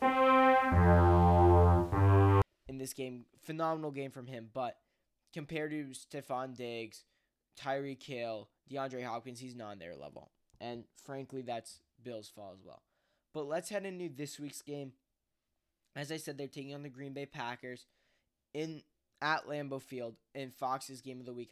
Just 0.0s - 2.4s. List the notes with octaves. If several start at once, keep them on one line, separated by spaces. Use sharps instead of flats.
C4
F2
G2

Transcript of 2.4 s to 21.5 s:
in this game. Phenomenal game from him. But compared to Stefon Diggs, Tyreek Hill, DeAndre Hopkins, he's not on their level. And frankly, that's Bill's fault as well. But let's head into this week's game. As I said, they're taking on the Green Bay Packers in at Lambeau Field in Fox's game of the week.